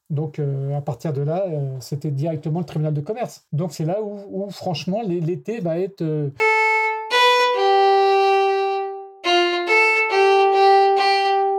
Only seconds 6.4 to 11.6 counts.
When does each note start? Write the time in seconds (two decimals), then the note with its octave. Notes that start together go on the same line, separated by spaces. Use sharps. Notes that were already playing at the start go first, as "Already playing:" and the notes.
Already playing: A4
7.11 B4
7.54 G4
9.24 F4
9.67 A4
10.10 G4
10.53 G4
10.96 G4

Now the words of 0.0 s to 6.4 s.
Donc à partir de là, c'était directement le tribunal de commerce. Donc c'est là où, franchement l'été va être